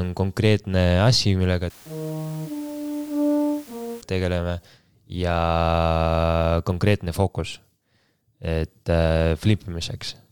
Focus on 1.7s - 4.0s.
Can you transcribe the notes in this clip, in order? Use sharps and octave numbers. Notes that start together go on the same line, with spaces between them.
D#3
D4
D4
A#3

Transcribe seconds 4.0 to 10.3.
tegeleme ja konkreetne fookus et äh, flipimiseks